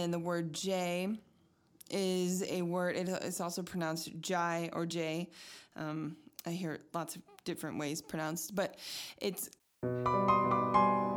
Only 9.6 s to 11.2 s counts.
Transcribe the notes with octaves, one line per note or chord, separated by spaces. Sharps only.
B2
B5 D6
G3
C6 D#6
B2
B5 D6
G3 G#5 C6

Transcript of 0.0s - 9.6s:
then the word J is a word, it, it's also pronounced Jai or J. Um, I hear lots of different ways pronounced, but it's